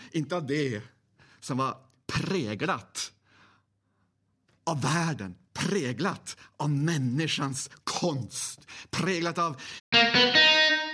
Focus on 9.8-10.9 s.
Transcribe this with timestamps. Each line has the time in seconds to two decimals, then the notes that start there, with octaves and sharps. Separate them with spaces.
9.94 A#3
10.15 B3
10.35 D#4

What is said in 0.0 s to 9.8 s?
Inte av det som var präglat av världen, präglat av människans konst, präglat av